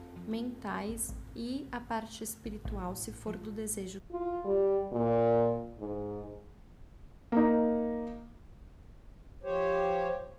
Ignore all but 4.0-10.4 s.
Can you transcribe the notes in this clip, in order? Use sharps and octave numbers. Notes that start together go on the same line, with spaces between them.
F4
G3
A#2
G#2
A#3 D#4
F3 G4 C5 C#5